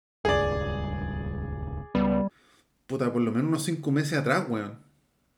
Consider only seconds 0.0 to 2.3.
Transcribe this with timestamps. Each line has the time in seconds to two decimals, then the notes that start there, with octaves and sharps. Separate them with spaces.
0.25 D#1 C#2 G2 G#4 D5
1.95 C#2 G3 B3